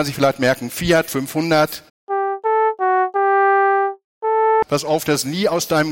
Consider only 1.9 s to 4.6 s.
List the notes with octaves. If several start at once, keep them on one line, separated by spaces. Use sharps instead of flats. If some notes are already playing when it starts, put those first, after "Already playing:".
G4
A4
F#4
G4
A4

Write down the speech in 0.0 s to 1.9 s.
man sich vielleicht merken, Fiat 500,